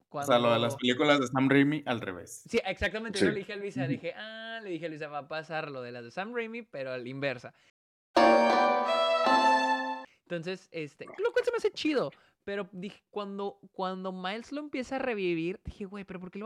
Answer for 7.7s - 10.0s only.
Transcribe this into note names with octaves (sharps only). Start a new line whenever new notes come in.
A#3 C#5 D5 G5
B3 D5
E5
C4 A5